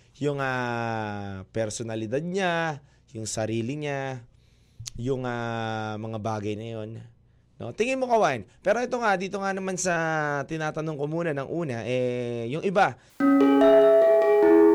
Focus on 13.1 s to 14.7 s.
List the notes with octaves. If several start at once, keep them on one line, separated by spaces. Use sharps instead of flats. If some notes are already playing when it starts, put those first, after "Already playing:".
C#4
G#4
E5
E5
G#4
G#4
E4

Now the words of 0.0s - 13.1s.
yung uh, personalidad niya, yung sarili niya, yung uh, mga bagay na yon. No, tingin mo kawan. Pero ito nga dito nga naman sa tinatanong ko muna ng una eh yung iba